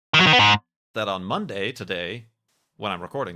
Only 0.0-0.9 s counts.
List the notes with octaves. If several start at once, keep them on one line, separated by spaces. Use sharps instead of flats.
D#3
F#3
D#3
B3
G#2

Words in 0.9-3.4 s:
that on Monday, today, when I'm recording